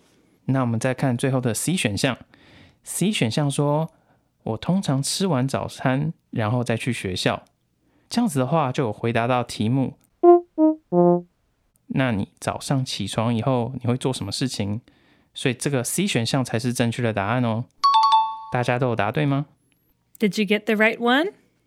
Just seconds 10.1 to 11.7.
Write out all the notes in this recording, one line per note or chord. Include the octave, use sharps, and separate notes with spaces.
F4
D#4
F3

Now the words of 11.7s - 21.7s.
那你早上起床以后，你会做什么事情？所以这个 C 选项才是正确的答案哦。大家都有答对吗？Did you get the right one?